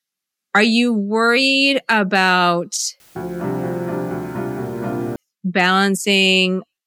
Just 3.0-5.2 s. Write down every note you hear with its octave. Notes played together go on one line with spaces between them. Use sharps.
D2 F3
C3 G3 D4 F4
D2
C3 G3 D4 F4
D2
C3 G3 D4 F4
D2 A#2
C3 G3 D4 F4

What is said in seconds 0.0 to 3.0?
are you worried about